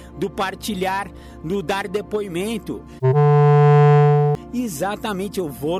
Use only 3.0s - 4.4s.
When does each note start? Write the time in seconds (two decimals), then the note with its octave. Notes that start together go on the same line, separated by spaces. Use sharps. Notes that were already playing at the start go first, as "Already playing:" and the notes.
3.03 C3
3.14 D3